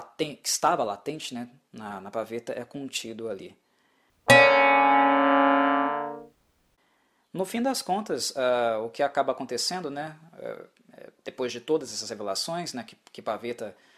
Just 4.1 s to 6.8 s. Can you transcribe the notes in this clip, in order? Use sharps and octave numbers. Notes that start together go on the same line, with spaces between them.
D3 A#3 C#4